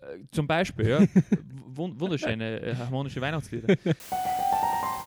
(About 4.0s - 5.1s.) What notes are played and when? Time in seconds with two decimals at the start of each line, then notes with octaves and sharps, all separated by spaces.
4.12 F#5
4.25 F#5
4.39 G5
4.52 A5
4.63 A#5
4.73 A#5
4.83 C6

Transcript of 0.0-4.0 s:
äh, zum Beispiel, ja. Wun- Wunderschöne, äh, harmonische Weihnachtslieder.